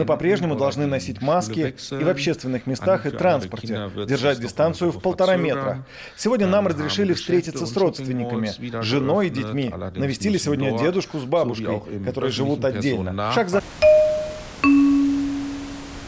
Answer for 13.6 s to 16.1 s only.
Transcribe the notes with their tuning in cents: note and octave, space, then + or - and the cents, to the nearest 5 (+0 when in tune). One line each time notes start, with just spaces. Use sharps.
D#5 -20
C#4 +20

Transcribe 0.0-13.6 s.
по-прежнему должны носить маски и в общественных местах и транспорте, держать дистанцию в полтора метра. Сегодня нам разрешили встретиться с родственниками, женой и детьми. Навестили сегодня дедушку с бабушкой, которые живут отдельно. Шаг за